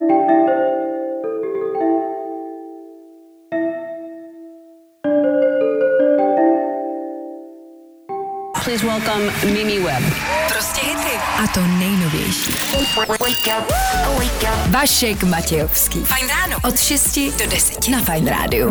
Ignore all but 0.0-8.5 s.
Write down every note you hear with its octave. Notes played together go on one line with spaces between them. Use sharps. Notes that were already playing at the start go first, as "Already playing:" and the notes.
Already playing: D4 E4 D5 E5
G4 G5
E4 E5
C5
A4
G4
G4
A4
G5
E4 E5
E4 E5
D4 D5
C5
C5
A4
C5
D4 D5
G4 G5
E4 E5
G4 G5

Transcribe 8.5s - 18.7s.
Please welcome Mimi Webb. Prostě hity. A to nejnovější. Vašek Matějovský. Fajn ráno. Od 6 do 10 na Fajn rádiu.